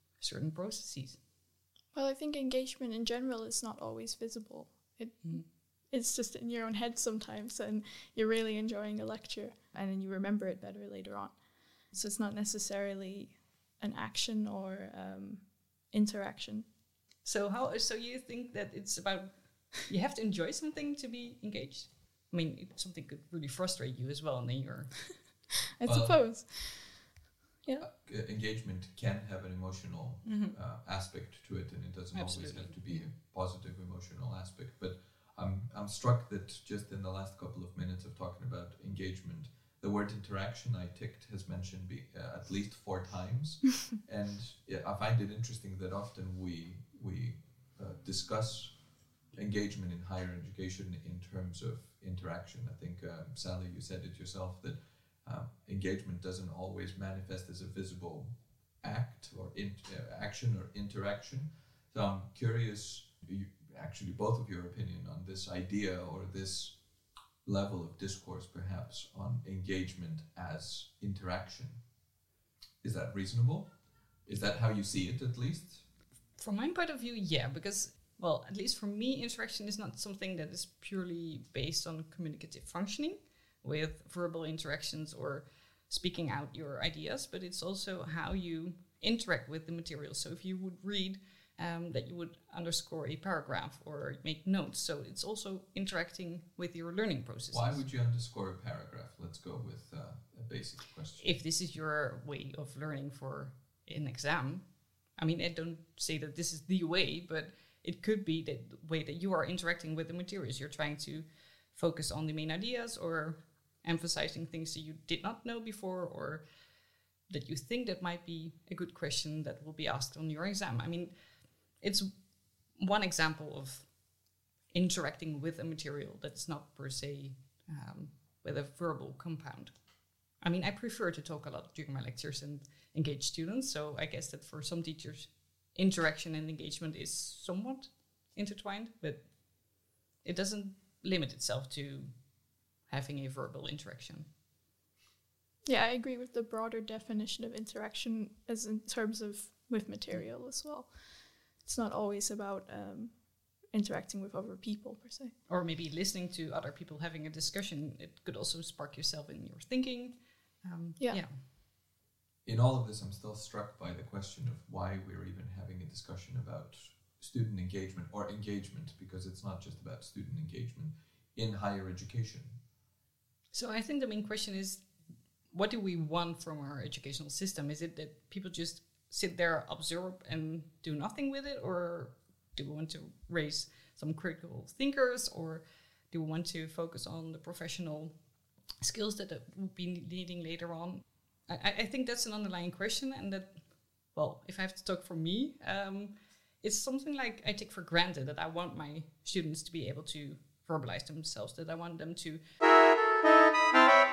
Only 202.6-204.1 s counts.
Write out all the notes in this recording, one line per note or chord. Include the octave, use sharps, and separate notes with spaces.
E4 F#4 G#4 A#4 E5
A4
D#4 E4 A4 D#5
B5 D#6
C4 E4 G5 A5 C6 F6
C#5 E5 G5 B5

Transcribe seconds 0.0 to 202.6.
certain processes. Well, I think engagement in general is not always visible. It mm. It's just in your own head sometimes, and you're really enjoying a lecture, and then you remember it better later on. So it's not necessarily an action or um, interaction. So how? So you think that it's about you have to enjoy something to be engaged? I mean, something could really frustrate you as well, and then you're. I well, suppose. Yeah. Uh, engagement can have an emotional mm-hmm. uh, aspect to it, and it doesn't Absolutely. always have to be a positive emotional aspect. But I'm I'm struck that just in the last couple of minutes of talking about engagement, the word interaction I ticked has mentioned be, uh, at least four times, and yeah, I find it interesting that often we we uh, discuss engagement in higher education in terms of interaction. I think um, Sally, you said it yourself that uh, engagement doesn't always manifest as a visible act or in, uh, action or interaction. So I'm curious, you, actually, both of your opinion on this idea or this level of discourse, perhaps, on engagement as interaction. Is that reasonable? Is that how you see it, at least? From my point of view, yeah, because well, at least for me, interaction is not something that is purely based on communicative functioning with verbal interactions or speaking out your ideas, but it's also how you interact with the material. So if you would read, um, that you would underscore a paragraph or make notes. So it's also interacting with your learning process. Why would you underscore a paragraph? Let's go with uh, a basic question. If this is your way of learning for an exam, I mean, I don't say that this is the way, but it could be the way that you are interacting with the materials. You're trying to focus on the main ideas or emphasizing things that you did not know before or that you think that might be a good question that will be asked on your exam. I mean, it's one example of interacting with a material that's not per se um, with a verbal compound. I mean, I prefer to talk a lot during my lectures and engage students. So I guess that for some teachers, interaction and engagement is somewhat intertwined, but it doesn't limit itself to having a verbal interaction. Yeah, I agree with the broader definition of interaction as in terms of with material as well. It's not always about um, interacting with other people per se. Or maybe listening to other people having a discussion. It could also spark yourself in your thinking. Um, Yeah. yeah. In all of this, I'm still struck by the question of why we're even having a discussion about student engagement or engagement, because it's not just about student engagement in higher education. So I think the main question is what do we want from our educational system? Is it that people just sit there, absorb, and do nothing with it? Or do we want to raise some critical thinkers? Or do we want to focus on the professional skills that it will be needing later on? I, I- I think that's an underlying question, and that, well, if I have to talk for me, um, it's something like I take for granted that I want my students to be able to verbalize themselves, that I want them to